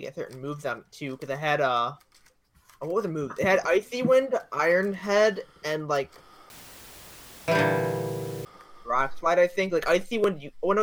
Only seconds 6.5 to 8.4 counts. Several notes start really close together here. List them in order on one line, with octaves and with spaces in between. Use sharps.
E3 G3 D3 A#2